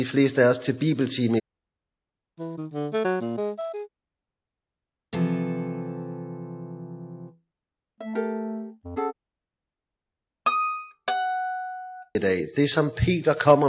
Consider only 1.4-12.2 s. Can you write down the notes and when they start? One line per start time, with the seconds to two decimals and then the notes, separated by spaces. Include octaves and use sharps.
2.39 E3
2.57 D#3
2.72 D3
2.93 A3
3.04 F#3
3.21 A#2
3.37 G#3
3.58 E5
3.73 G#4
5.13 C3 E3 F3 A4
8.00 A3 E5
8.15 G4 A4 A#4
8.84 F2
8.96 C#4 G#4 A4 F#5
10.46 D#6
11.08 F#5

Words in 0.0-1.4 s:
fleste af os, til bibeltime